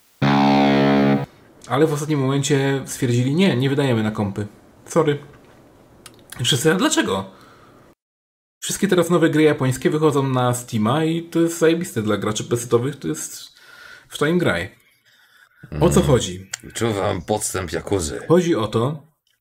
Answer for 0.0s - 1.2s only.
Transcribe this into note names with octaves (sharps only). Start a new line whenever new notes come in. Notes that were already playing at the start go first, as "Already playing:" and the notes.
C#2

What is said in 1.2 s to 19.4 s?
ale w ostatnim momencie stwierdzili, nie, nie wydajemy na kompy. Sorry. Wszyscy, dlaczego? Wszystkie teraz nowe gry japońskie wychodzą na Steama i to jest zajebiste dla graczy pesetowych, to jest w to im graj. O co chodzi? Czuwam podstęp Jakuzy. Chodzi o to,